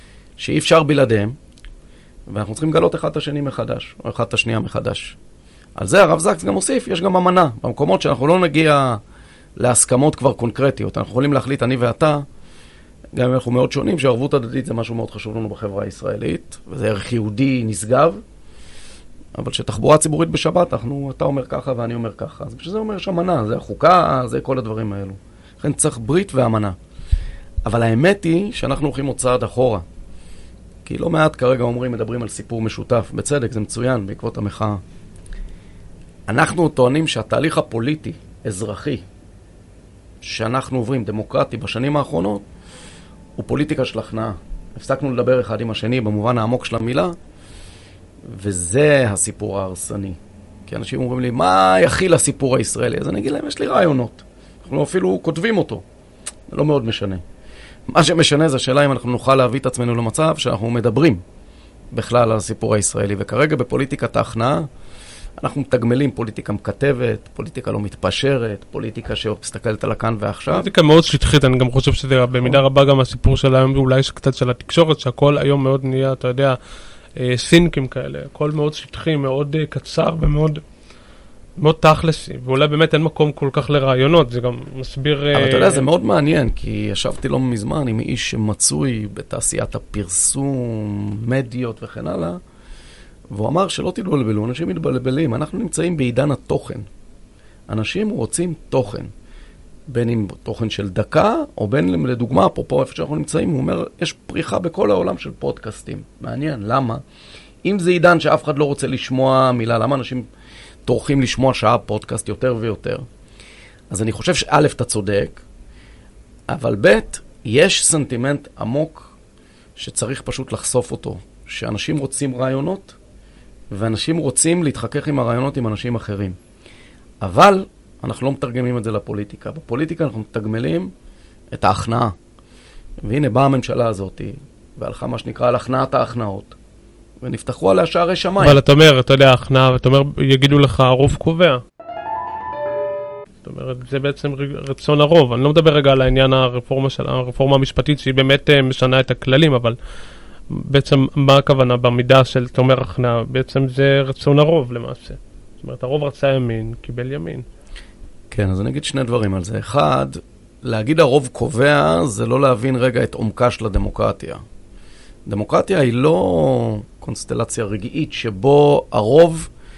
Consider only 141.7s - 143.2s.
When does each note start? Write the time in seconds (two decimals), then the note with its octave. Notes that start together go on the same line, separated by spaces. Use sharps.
141.80 E5
141.89 F5
141.97 G#5
142.06 A5
142.15 B5
142.27 A5
142.41 B5
142.53 D5
142.66 G#4